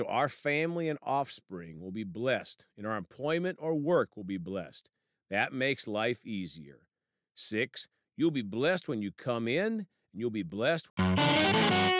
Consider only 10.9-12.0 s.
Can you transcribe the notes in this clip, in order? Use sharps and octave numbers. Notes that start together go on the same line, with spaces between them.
F#2
C#3 E3 D4
G2 D#4
G4
E3 A3 C#4 A4
G#4
G2 F#4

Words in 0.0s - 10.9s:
so our family and offspring will be blessed, and our employment or work will be blessed. That makes life easier. Six, you'll be blessed when you come in, and you'll be blessed